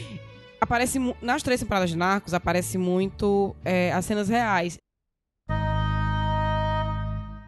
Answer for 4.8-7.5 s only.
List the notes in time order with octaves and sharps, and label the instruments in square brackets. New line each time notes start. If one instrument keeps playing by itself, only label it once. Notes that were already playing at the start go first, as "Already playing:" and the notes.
[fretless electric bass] G#1 [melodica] D#4 D#5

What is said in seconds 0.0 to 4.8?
Aparece nas três temporadas de Narcos aparece muito é, as cenas reais.